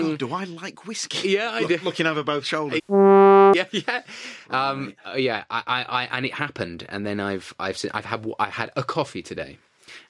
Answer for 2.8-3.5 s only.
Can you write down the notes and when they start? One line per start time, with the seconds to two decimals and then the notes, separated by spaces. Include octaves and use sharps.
2.92 G3